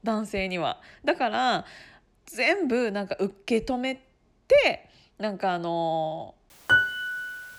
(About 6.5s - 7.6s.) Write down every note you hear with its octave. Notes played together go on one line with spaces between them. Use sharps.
F#6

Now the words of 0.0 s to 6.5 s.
男性には。だから、全部なんか受け止めて、なんかあの